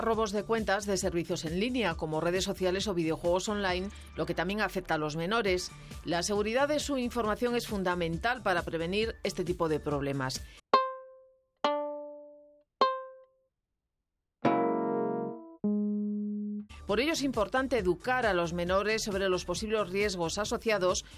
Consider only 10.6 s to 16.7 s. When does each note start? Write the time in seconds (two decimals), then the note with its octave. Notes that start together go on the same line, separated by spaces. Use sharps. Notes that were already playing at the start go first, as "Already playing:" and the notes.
10.73 C5
11.64 D4
12.81 C5
14.45 C#3 F#3 G#3 A#3 E4 A#4 F5
15.64 G#3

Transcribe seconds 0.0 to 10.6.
robos de cuentas de servicios en línea, como redes sociales o videojuegos online, lo que también afecta a los menores. La seguridad de su información es fundamental para prevenir este tipo de problemas.